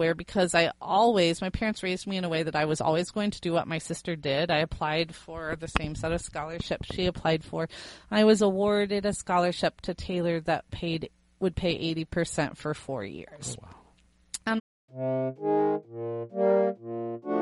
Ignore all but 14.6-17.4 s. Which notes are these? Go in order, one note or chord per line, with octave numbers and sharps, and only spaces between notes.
C3
D#3 G#3
A#2
G3 A#3
A#2
F3 A3 D4 F#4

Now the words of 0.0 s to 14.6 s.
where, because I always, my parents raised me in a way that I was always going to do what my sister did. I applied for the same set of scholarships she applied for. I was awarded a scholarship to Taylor that paid, would pay 80% for four years. Oh, wow. And